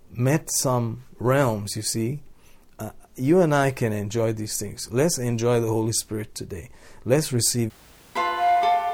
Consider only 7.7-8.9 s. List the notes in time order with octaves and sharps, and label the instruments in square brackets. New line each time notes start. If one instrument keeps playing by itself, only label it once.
[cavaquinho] F4 A4 B4
[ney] F5
[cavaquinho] G4 A4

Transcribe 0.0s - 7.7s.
met some realms, you see, you and I can enjoy these things. Let's enjoy the Holy Spirit today. Let's receive